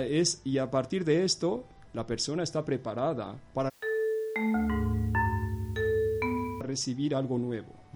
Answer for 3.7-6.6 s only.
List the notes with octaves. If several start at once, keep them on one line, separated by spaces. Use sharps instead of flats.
A4
A3
D2
G#2
F#2
A4
B3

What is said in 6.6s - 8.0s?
recibir algo nuevo.